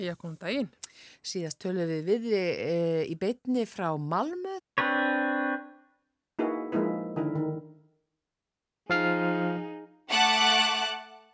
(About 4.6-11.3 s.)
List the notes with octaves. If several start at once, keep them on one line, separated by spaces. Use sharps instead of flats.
C4 D4 B4 C#5
A#3 D#4 E4 F#4 G#4 B4
F3 G#3 A#3 D#4 E4 B4
D3 D#3 E4 A#4
D#3
F3 D#4 G#4 F5 F6
A3 F#5 A5 D6 F#6